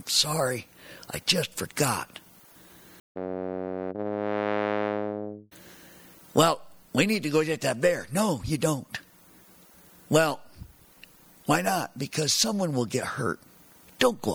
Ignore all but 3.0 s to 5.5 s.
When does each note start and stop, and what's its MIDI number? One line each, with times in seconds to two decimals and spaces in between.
3.17 3.94 42
3.95 5.41 44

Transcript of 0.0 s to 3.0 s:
sorry. I just forgot.